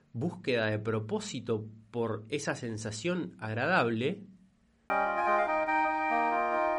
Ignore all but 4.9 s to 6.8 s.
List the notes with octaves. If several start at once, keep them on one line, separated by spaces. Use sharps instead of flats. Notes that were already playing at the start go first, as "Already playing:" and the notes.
Already playing: G3 C#4 D#5 G5
F4
G#5
G#3 D#5 G5
F5
D#4 D#5 G5
D#4 D#5 G5
D#4
A#3
F4
D#4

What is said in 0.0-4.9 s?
búsqueda de propósito por esa sensación agradable,